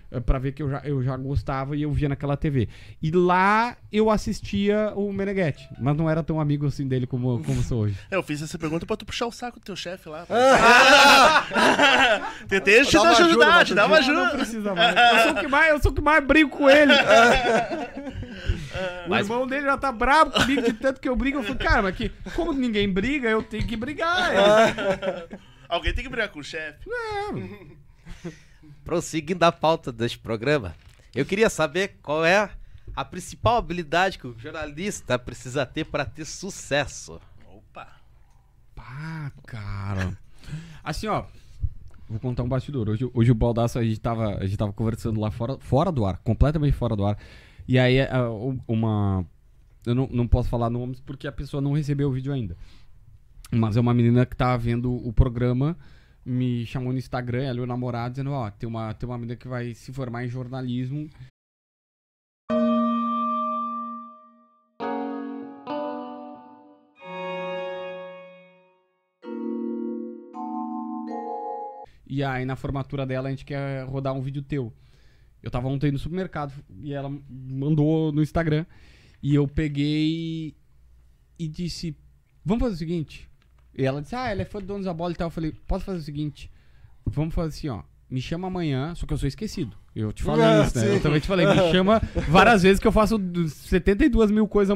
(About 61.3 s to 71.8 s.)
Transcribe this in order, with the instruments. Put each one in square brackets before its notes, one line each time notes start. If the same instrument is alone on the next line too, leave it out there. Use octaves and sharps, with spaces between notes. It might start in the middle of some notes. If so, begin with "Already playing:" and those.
[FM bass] A#3 [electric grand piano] D#5 [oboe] D6
[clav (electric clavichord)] A#3 C#4 G#4 F#5
B3 D4
[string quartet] F3 F#4 C#5 G#5 A#5 D#6
[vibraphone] A#3 C#4 D#4 F4 A#4 B4
A#3 C4 D#4 F#5 A5 C6
A4 A#4 C5 F5 F#5 G#5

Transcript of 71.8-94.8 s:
E aí, na formatura dela, a gente quer rodar um vídeo teu. Eu tava ontem no supermercado e ela mandou no Instagram. E eu peguei e disse: Vamos fazer o seguinte. E ela disse: Ah, ela é fã do Donos da Bola e tal. Eu falei: Posso fazer o seguinte? Vamos fazer assim, ó. Me chama amanhã, só que eu sou esquecido. Eu te falei Ah, isso, né? sim. Eu também te falei, me chama várias vezes que eu faço 72 mil coisas ao